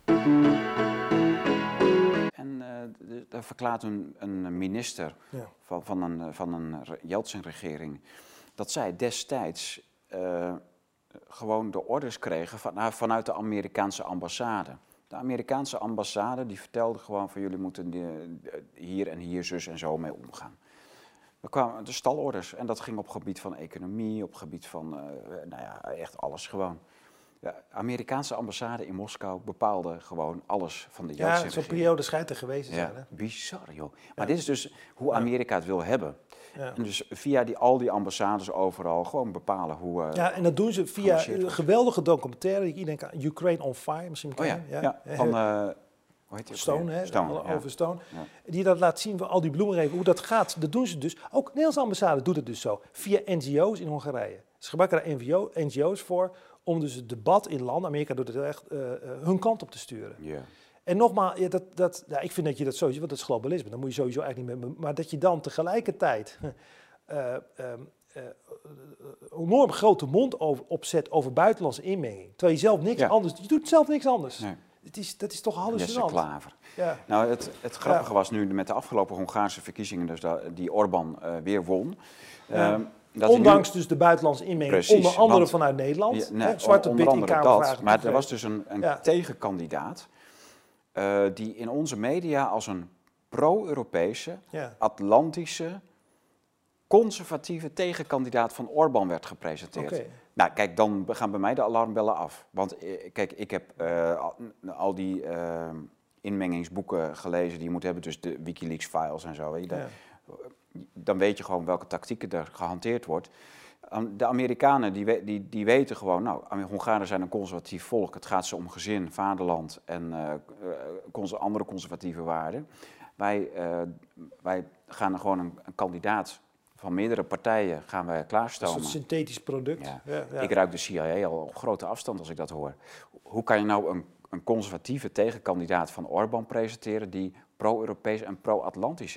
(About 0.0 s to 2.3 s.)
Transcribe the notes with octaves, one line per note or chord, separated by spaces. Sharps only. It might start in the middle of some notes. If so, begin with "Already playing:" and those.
B2 E3 A3 E4
D3
B2 A3 E4
B2 A3 E4
B2 E3 A3 E4
E3 G#3 C#4 G#4 B4
E3 F#3 G#3 C#4 G#4 B4
E3 G#3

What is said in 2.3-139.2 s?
En eh, daar verklaart een, een minister van, van een, van een re- Yeltsin-regering dat zij destijds eh, gewoon de orders kregen van, nou, vanuit de Amerikaanse ambassade. De Amerikaanse ambassade die vertelde gewoon van jullie moeten hier en hier zus en zo mee omgaan. Er kwamen de stalorders en dat ging op gebied van economie, op gebied van, eh, nou ja, echt alles gewoon. De Amerikaanse ambassade in Moskou bepaalde gewoon alles van de Ja, Yeltsin zo'n periode schijnt er geweest te Ja, zijn. Hè? bizar joh. Maar dit is dus hoe Amerika het wil hebben. Ja. En dus via die, al die ambassades overal gewoon bepalen hoe... eh, Ja, en dat doen ze via een geweldige documentaire. Ik denk aan Ukraine on Fire, misschien oh ja, ja, van... Eh, eh, hoe heet die Stone, weer? hè? Stone, ja. over Stone. Ja. Die dat laat zien al die bloemenreven, hoe dat gaat. Dat doen ze dus. Ook de Nederlandse ambassade doet het dus zo. Via NGO's in Hongarije. Ze gebruiken daar NGO, NGO's voor om dus het debat in landen, Amerika doet het echt, eh, eh, hun kant op te sturen. Ja. En nogmaals, ja, dat, dat, ja, ik vind dat je dat sowieso, want dat is globalisme, dan moet je sowieso eigenlijk niet meer, maar dat je dan tegelijkertijd eh, ehm, eh, enorm grote mond over, opzet over buitenlandse inmenging. Terwijl je zelf niks Ja. anders, je doet zelf niks anders. Nee. Het is, dat is toch hallucinant. Klaver. Ja. Nou, het, het grappige Ja. was nu met de afgelopen Hongaarse verkiezingen, dus dat, die Orbán eh, weer won. Ja. ehm, dat nu- Ondanks dus de buitenlandse inmenging, Precies, onder andere want- vanuit Nederland. Ja, nee, hè, zwarte onder in andere dat. Maar er was dus een, een Ja. tegenkandidaat eh, die in onze media als een pro-Europese, Ja. Atlantische, conservatieve tegenkandidaat van Orbán werd gepresenteerd. Nou, kijk, dan gaan bij mij de alarmbellen af. Want eh, kijk, ik heb eh, al, die eh, inmengingsboeken gelezen die je moet hebben, dus de Wikileaks-files en zo. Weet je, dan, Ja. dan weet je gewoon welke tactieken er gehanteerd wordt. De Amerikanen die, die, die weten gewoon, nou, Hongaren zijn een conservatief volk. Het gaat ze om gezin, vaderland en andere conservatieve waarden. Wij, wij gaan er gewoon een, een kandidaat van meerdere partijen gaan wij Een klaarstomen. soort synthetisch product. Ja. Ja, ja. Ik ruik de CIA al op grote afstand als ik dat hoor. Hoe kan je nou een, een conservatieve tegenkandidaat van Orbán presenteren die pro-Europees en pro-Atlantisch